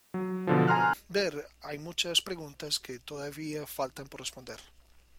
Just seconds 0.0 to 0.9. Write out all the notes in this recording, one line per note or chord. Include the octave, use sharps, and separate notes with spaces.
F#3
B2 D3 F3
G#5 A#5 C6 F6 F#6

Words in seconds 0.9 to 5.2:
ver, hay muchas preguntas que todavía faltan por responder.